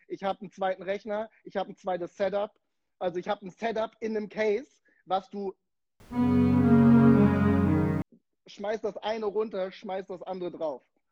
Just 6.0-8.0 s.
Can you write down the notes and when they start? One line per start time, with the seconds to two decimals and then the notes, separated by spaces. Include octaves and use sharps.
6.13 F#2 C#3 B3
6.64 A#3
7.15 G#3
7.66 D#3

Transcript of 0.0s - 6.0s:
Ich habe einen zweiten Rechner, ich habe ein zweites Setup. Also ich habe ein Setup in einem Case, was du